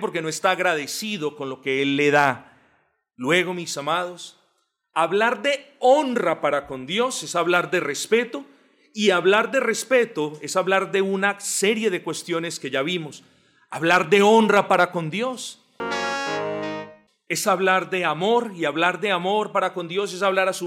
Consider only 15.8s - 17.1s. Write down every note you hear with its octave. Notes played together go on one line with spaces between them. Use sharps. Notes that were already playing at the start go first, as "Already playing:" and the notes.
Already playing: F#2 F3 A#3
C#4
G#2 D#3 G#3
D#4